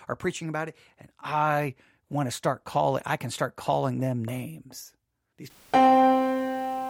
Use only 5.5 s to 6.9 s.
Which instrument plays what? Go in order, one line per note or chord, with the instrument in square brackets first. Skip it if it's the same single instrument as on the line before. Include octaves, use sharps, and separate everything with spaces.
[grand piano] C4 G5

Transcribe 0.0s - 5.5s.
or preaching about it. And I want to start calling, I can start calling them names. These